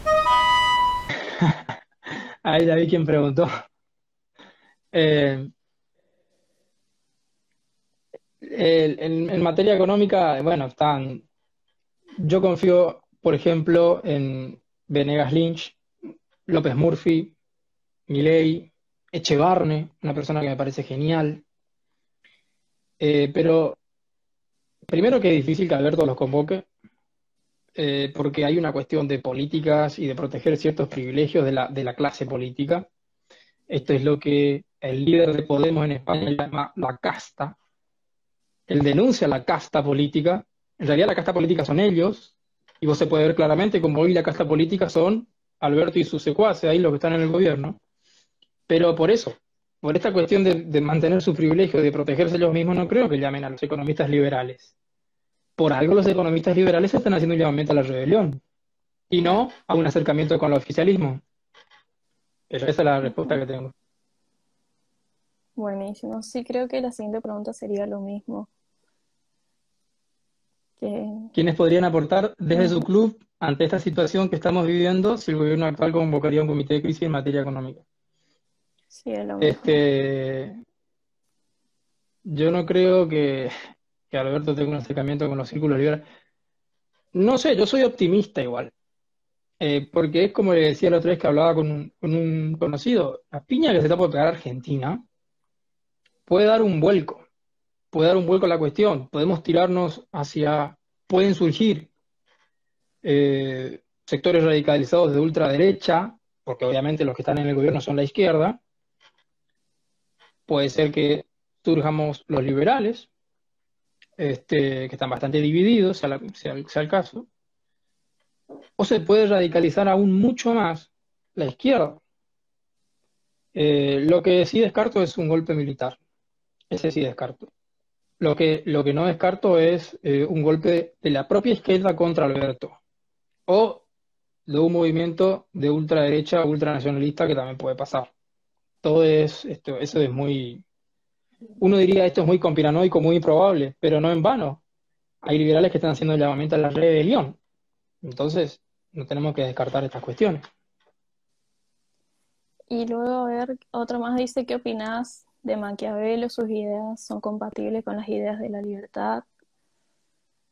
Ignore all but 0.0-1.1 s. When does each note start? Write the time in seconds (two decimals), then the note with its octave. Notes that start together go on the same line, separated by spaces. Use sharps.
0.06 D#5
0.16 D#6
0.26 B5